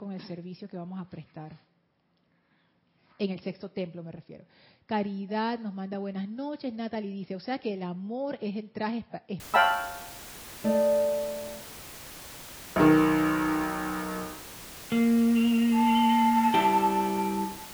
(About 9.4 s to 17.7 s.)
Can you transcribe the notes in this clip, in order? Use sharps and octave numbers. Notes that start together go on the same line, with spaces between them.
C#5 F5 G5 A5 B5 E6
A3 D5 D#5
B1 D#3
A#3
A5
G3 E4 G4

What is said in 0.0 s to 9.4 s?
con el servicio que vamos a prestar. En el sexto templo me refiero. Caridad nos manda buenas noches. Natalie dice, o sea que el amor es el traje